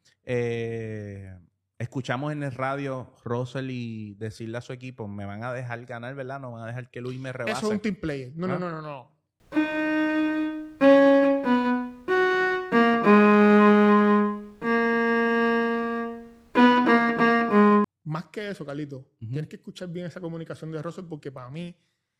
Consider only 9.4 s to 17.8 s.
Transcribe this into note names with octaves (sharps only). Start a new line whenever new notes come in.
D#4
C#4
B3
F#4
A#3
G#3
A#3
B3
A#3
A#3
G#3